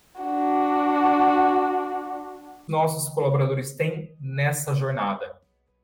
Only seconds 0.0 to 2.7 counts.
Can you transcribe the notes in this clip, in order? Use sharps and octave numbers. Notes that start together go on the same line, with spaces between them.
D4 F#4